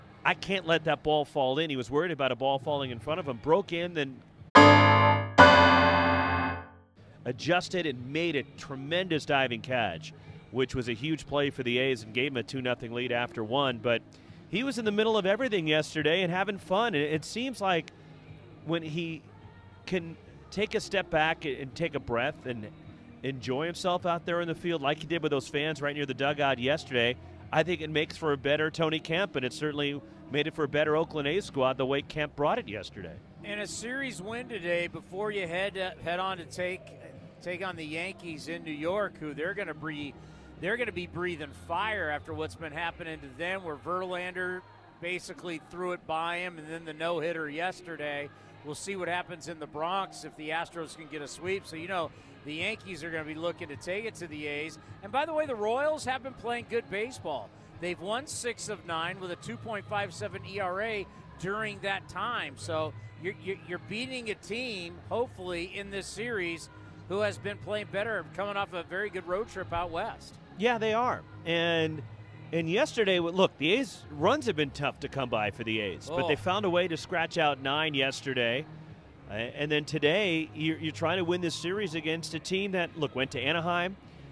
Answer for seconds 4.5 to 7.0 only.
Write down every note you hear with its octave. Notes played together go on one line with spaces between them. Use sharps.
G#1 D4 A4 C6 D#6 G#6
F#1 F2 D5 B5 F#6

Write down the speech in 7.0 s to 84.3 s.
adjusted and made a tremendous diving catch, which was a huge play for the A's and gave him a 2 0 lead after one. But he was in the middle of everything yesterday and having fun. And it seems like when he can take a step back and take a breath and enjoy himself out there in the field like he did with those fans right near the dugout yesterday, I think it makes for a better Tony Kemp, and it certainly made it for a better Oakland A's squad the way Kemp brought it yesterday. And a series win today before you head uh, head on to take take on the Yankees in New York, who they're going to be they're going to be breathing fire after what's been happening to them, where Verlander basically threw it by him, and then the no hitter yesterday. We'll see what happens in the Bronx if the Astros can get a sweep. So you know the Yankees are going to be looking to take it to the A's. And by the way, the Royals have been playing good baseball. They've won six of nine with a 2.57 ERA during that time. So you're, you're beating a team, hopefully, in this series who has been playing better, coming off a very good road trip out west. Yeah, they are. And and yesterday, look, the A's runs have been tough to come by for the A's, oh. but they oh. found a way to scratch out nine yesterday. And then today, you're, you're, trying to win this series against a team that, look, went to Anaheim,